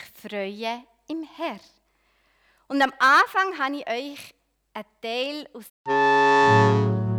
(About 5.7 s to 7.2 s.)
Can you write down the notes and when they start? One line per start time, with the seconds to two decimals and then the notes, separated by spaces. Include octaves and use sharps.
5.88 C#3 A5
6.44 A2 F#3